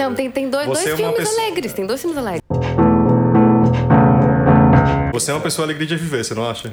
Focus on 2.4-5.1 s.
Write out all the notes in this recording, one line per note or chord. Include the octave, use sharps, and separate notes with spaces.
E1
E2 E3 A3
E1
E2 E3 A3
E1
E2 C#3 A3
E1
E2 C#3 A3
C#2